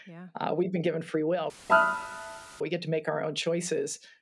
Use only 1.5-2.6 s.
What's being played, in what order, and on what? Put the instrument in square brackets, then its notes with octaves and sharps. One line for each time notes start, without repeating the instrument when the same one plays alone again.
[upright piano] E5 A5 B5 D#6 F6 F#6